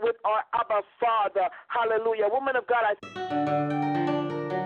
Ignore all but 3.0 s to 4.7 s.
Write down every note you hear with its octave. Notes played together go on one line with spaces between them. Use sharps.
E5
F#4
D3
D3
G5
A#4
F3
D4
A#4
F#3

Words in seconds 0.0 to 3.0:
with our Abba Father. Hallelujah. Woman of God, I